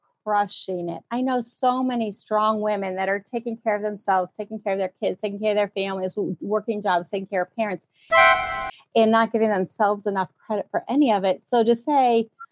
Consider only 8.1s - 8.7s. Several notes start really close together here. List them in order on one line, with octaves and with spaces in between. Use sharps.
E5 C6 G5 F#5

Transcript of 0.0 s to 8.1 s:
crushing it. I know so many strong women that are taking care of themselves, taking care of their kids, taking care of their families, working jobs, taking care of parents,